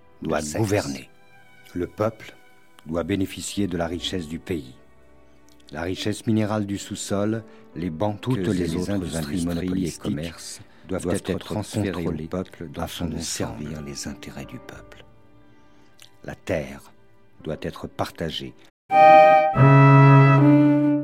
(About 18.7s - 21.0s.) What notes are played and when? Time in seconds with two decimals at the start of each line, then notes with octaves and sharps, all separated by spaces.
18.92 D#5 G5
19.56 C#3 E5
20.41 D4